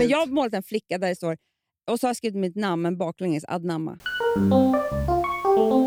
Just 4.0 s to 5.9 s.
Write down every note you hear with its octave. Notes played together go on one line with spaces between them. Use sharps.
F#6
A#4
G2
C4
D5
C#2
F4
C#6
G4
A3
C4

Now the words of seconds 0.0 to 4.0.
men jag har målat en flicka där det står, och så har jag skrivit mitt namn, men baklänges Adnamma.